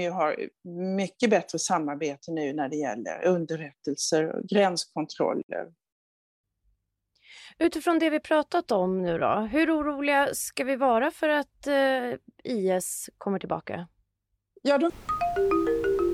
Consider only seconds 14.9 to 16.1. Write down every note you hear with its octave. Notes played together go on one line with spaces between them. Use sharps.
D#6
F5
G4
E4
A#4
G4
F4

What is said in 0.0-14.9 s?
ju har mycket bättre samarbete nu när det gäller underrättelser och gränskontroller. Utifrån det vi pratat om nu då, hur oroliga ska vi vara för att eh, IS kommer tillbaka? Ja, de